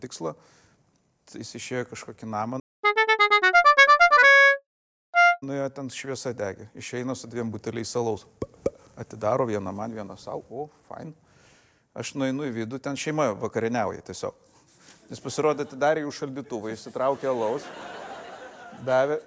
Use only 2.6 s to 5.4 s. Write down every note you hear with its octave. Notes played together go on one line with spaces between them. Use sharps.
G#4
A4
A4
G#4
G#4
F#4
F5
D5
C#5
D5
F5
D5
B4
C#5
F5